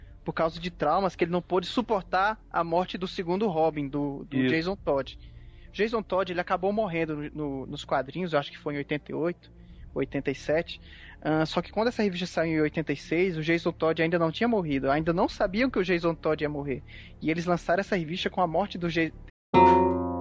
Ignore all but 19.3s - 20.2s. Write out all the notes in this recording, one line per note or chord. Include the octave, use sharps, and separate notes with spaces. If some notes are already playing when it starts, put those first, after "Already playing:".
F2 F#3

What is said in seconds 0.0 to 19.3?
por causa de traumas, que ele não pôde suportar a morte do segundo Robin, do, do. Jason Todd. Jason Todd, ele acabou morrendo no- no- nos quadrinhos, eu acho que foi em 88, 87. Ah, só que quando essa revista saiu em 86, o Jason Todd ainda não tinha morrido. Ainda não sabiam que o Jason Todd ia morrer. E eles lançaram essa revista com a morte do Ja-